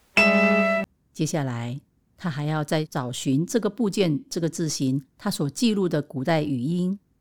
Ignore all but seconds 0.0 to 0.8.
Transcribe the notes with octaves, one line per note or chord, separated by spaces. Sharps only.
G3 G#3 E5 E7